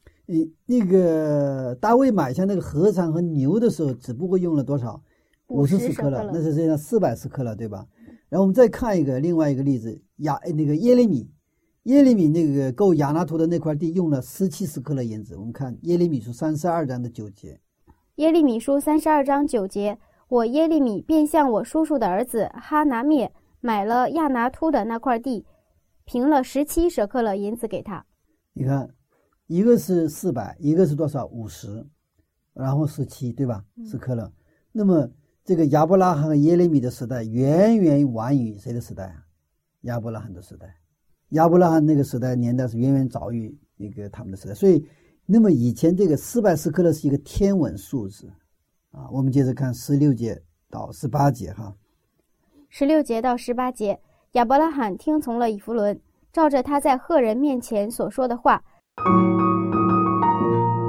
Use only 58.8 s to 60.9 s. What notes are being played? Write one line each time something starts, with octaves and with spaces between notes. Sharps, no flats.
D#6
A2 F#3 C#6
D#6
A2 F#3 D#6
D#6
C#6
A#5
A#2 F3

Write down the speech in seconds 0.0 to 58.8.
你那个大卫买下那个禾场和牛的时候，只不过用了多少？五十舍克勒，那是这样四百舍克勒，对吧？然后我们再看一个另外一个例子，亚那个耶利米，耶利米那个购亚拿图的那块地用了十七舍克勒银子。我们看耶利米书三十二章的九节。耶利米书三十二章九节，我耶利米便向我叔叔的儿子哈拿灭买了亚拿突的那块地，平了十七舍克勒银子给他。你看，一个是四百，一个是多少？五十，然后十七，对吧？舍克勒。那么这个亚伯拉罕和耶利米的时代远远晚于谁的时代啊？亚伯拉罕的时代。亚伯拉罕那个时代年代是远远早于那个他们的时代，所以。那么以前这个四百斯克勒是一个天文数字，啊，我们接着看十六节到十八节哈。十六节到十八节，亚伯拉罕听从了以弗伦，照着他在赫人面前所说的话，